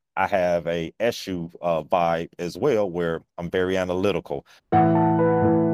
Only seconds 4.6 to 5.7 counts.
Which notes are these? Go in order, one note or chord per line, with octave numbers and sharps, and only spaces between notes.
A2 E3 F#5
A5
B4
A2 E3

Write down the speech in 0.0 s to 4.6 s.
I have a Eshu uh, vibe as well, where I'm very analytical.